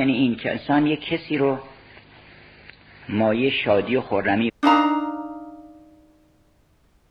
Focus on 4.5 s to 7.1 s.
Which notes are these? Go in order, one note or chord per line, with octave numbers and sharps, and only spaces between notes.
D4 D#4 F5 A#5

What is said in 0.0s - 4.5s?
یعنی این که انسان یه کسی رو مایه شادی و خورمی